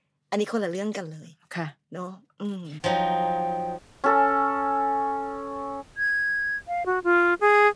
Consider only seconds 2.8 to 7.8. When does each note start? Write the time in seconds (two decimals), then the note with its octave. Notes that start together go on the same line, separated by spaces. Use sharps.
2.84 F3 F#3 D#4 G5
4.04 C#4 A4
5.98 G#6
6.68 F5
6.86 F#4
7.04 F4
7.41 G#4